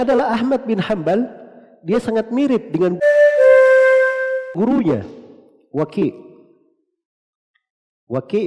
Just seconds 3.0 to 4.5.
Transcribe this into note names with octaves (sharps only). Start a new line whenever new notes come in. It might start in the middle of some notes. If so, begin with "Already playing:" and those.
Already playing: D5
C5